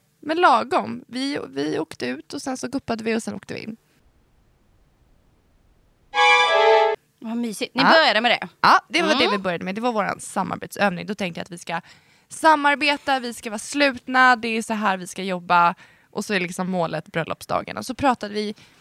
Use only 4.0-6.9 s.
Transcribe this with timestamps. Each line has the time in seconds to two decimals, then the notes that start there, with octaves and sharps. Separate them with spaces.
6.15 B4 G#5 B5 C#6 D6 G#6
6.48 G#4 A4 D5 E5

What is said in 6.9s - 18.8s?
Vad mysigt. Ni Ja. började med det? Ja, det var Mm. det vi började med. Det var vår samarbetsövning. Då tänkte jag att vi ska samarbeta, vi ska vara slutna, det är så här vi ska jobba. Och så är liksom målet bröllopsdagen. Och så pratade vi,